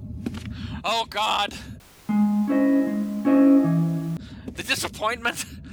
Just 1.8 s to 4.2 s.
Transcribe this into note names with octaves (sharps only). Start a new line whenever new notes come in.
G#3
C#4 E4 C5 D#5
G#3
C#4 E4 C5 D#5
E3